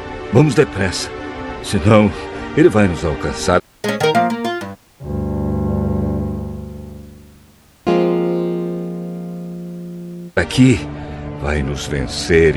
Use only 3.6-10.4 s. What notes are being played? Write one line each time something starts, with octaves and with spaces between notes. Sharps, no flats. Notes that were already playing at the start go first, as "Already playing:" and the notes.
G#3 C#4
D#3 A#4
F3 A#3 F5
A#3
F4
G2
D2 G2
F3 G#3 A#3 C4 F4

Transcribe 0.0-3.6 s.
Vamos depressa, senão ele vai nos alcançar